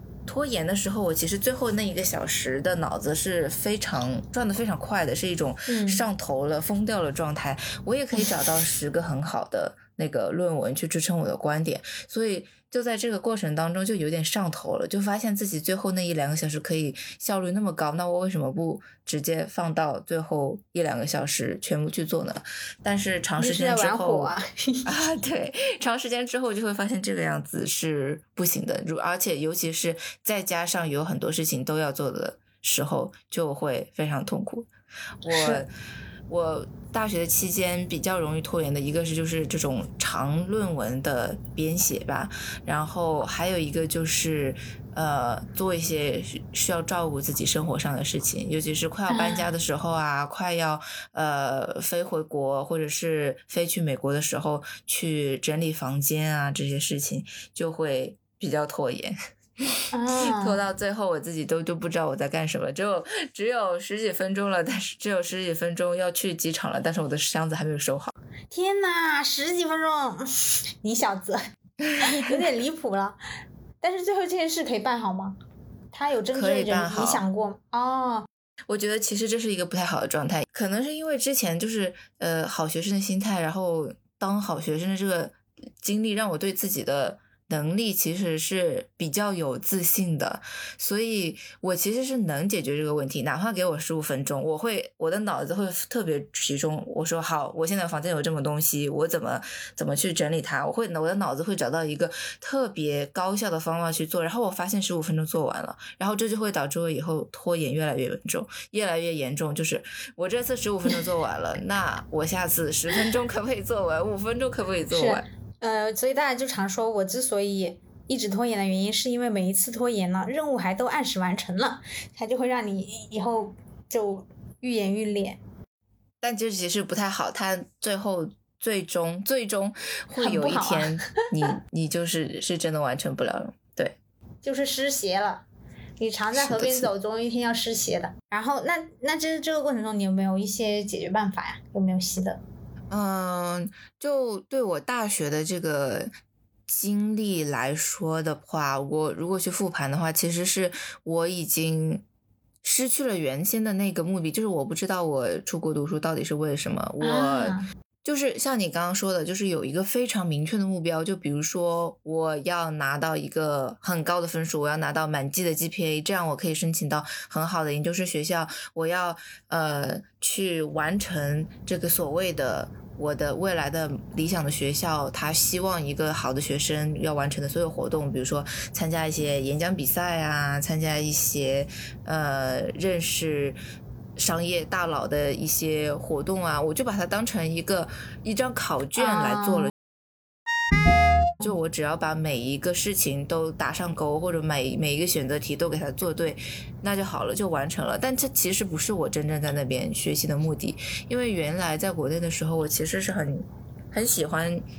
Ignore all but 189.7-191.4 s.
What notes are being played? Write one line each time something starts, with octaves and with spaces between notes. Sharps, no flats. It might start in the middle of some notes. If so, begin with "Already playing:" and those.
A#5
D#3 G#4
D#2 G3 F5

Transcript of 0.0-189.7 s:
拖延的时候，我其实最后那一个小时的脑子是非常转的非常快的，是一种上头了、疯掉了状态。我也可以找到十个很好的那个论文去支撑我的观点，所以。就在这个过程当中，就有点上头了，就发现自己最后那一两个小时可以效率那么高，那我为什么不直接放到最后一两个小时全部去做呢？但是长时间之后啊，对，长时间之后就会发现这个样子是不行的，如而且尤其是再加上有很多事情都要做的时候，就会非常痛苦。我。我大学的期间比较容易拖延的一个是就是这种长论文的编写吧，然后还有一个就是呃做一些需要照顾自己生活上的事情，尤其是快要搬家的时候啊， 快要呃飞回国或者是飞去美国的时候，去整理房间啊这些事情就会比较拖延。拖到最后，我自己都都不知道我在干什么。只有只有十几分钟了，但是只有十几分钟要去机场了，但是我的箱子还没有收好。天呐，十几分钟，你小子有点离谱了。但是最后这件事可以办好吗？他有真正你想过哦。我觉得其实这是一个不太好的状态，可能是因为之前就是呃好学生的心态，然后当好学生的这个经历，让我对自己的。能力其实是比较有自信的，所以我其实是能解决这个问题。哪怕给我十五分钟，我会我的脑子会特别集中。我说好，我现在房间有这么东西，我怎么怎么去整理它？我会我的脑子会找到一个特别高效的方法去做。然后我发现十五分钟做完了，然后这就会导致我以后拖延越来越严重，越来越严重。就是我这次十五分钟做完了，那我下次十分钟可不可以做完？五分钟可不可以做完？呃，所以大家就常说，我之所以一直拖延的原因，是因为每一次拖延了，任务还都按时完成了，它就会让你以后就愈演愈烈。但这其实不太好，它最后最终最终会有一天，你你就是是真的完成不了了，对，就是失邪了。你常在河边走，总有一天要失鞋的。然后，那那这这个过程中，你有没有一些解决办法呀？有没有习的？嗯，就对我大学的这个经历来说的话，我如果去复盘的话，其实是我已经失去了原先的那个目的，就是我不知道我出国读书到底是为什么。我。就是像你刚刚说的，就是有一个非常明确的目标，就比如说我要拿到一个很高的分数，我要拿到满级的 GPA，这样我可以申请到很好的研究生学校。我要呃去完成这个所谓的我的未来的理想的学校，他希望一个好的学生要完成的所有活动，比如说参加一些演讲比赛啊，参加一些呃认识。商业大佬的一些活动啊，我就把它当成一个一张考卷来做了。